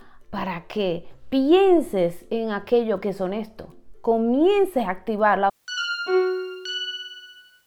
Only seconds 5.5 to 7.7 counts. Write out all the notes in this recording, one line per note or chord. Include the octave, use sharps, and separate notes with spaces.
F#6
F6
F#4
F#6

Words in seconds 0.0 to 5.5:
para que pienses en aquello que es honesto comiences a activar la